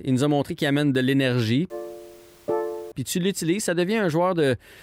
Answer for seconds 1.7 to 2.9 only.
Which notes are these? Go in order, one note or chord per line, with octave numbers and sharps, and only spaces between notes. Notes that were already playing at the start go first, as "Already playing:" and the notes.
Already playing: F4 A4 D5
F4 A4 D5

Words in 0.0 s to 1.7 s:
Il nous a montré qu'il amène de l'énergie.